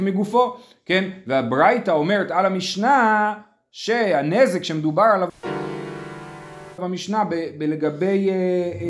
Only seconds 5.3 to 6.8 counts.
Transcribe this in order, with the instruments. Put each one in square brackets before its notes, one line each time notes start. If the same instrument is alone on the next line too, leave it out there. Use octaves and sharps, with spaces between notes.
[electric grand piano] D3 E3 G3 F4 F#4 A#4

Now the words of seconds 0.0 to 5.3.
מגופו, כן? והברייתא אומרת על המשנה שהנזק שמדובר עליו